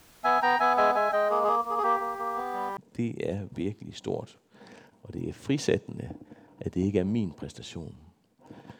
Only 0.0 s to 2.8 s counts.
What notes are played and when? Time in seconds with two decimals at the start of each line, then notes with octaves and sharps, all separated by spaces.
0.24 B3 E5 G#5
0.42 B3 G5 A#5
0.60 B3 E5 G#5
0.77 G#3 E5 G#5
0.95 G#3 E5 G#5
1.12 G#3 D#5 G5
1.30 A#3 G#4
1.43 A#3 G#4
1.65 A#3 G#4
1.77 G#4
1.83 A#3 G4
2.00 A#3
2.18 A#3
2.35 B3
2.53 G3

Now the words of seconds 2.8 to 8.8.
Det er virkelig stort. Og det er frisættende, at det ikke er min præstation.